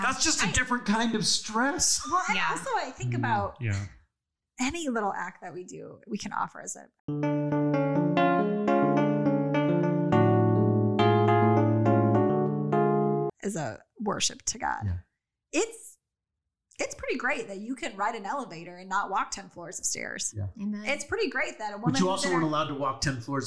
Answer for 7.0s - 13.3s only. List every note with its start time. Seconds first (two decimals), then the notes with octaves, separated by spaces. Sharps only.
7.08 D3
7.23 D4
7.52 D3 D4
7.74 C#4
7.95 F3 D4
8.17 C#4 F4
8.39 G#3
8.68 C#4 F4
8.82 D3
8.97 D4
9.26 D3 C#4
9.54 D4
9.69 F3
9.83 D4
10.12 A2 D4 F#4
10.55 G#3
10.99 A2 F4 G#4
11.28 F4 G#4
11.42 A2
11.57 D4
11.86 G#3 C#4 F4
12.15 D4 F#4
12.29 D3
12.72 G#3 F4 G#4